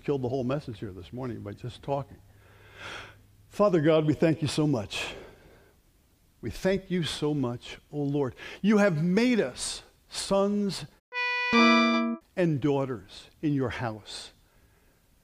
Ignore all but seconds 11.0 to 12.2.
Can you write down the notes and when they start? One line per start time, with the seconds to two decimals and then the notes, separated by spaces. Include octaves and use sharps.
11.14 B4
11.53 A#3 E4 D6